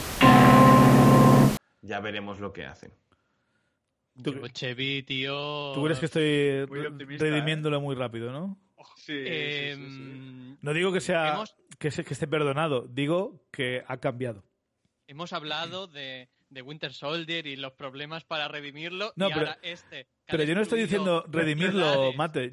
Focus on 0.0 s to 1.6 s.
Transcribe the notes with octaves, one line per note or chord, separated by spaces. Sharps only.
C#2 B2 C5 C6